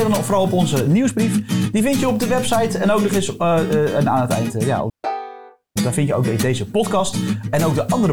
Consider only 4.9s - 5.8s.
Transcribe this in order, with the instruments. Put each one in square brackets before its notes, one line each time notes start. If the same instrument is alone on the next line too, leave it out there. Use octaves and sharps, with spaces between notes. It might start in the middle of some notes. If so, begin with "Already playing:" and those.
[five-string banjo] B3 G4 A4 E5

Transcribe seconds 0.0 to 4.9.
dan vooral op onze nieuwsbrief. Die vind je op de website en ook nog eens en aan het eind. ja,